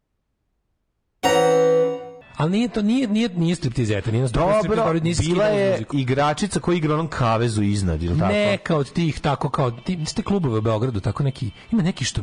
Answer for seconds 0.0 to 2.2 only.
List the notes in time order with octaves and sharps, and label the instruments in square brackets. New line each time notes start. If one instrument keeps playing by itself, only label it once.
[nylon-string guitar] E3 C4 C#4 [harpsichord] F#5 A#5